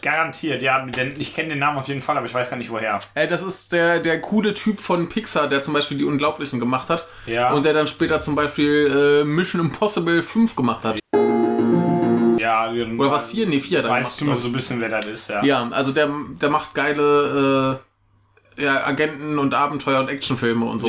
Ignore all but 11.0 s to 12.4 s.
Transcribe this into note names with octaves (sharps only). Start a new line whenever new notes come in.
A#2 G#4
A#2
A#2
A#2
F3
F3
A#2
A#2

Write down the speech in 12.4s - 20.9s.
Ja, Oder was? 4? Nee, 4 hat er gemacht. zumindest so ein bisschen, wer das ist, ja. Ja, also der, der macht geile ja, Agenten und Abenteuer und Actionfilme und so.